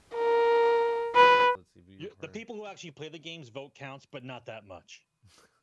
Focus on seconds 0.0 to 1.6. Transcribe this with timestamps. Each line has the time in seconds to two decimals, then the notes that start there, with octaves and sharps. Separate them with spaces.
0.16 A#4
1.15 B4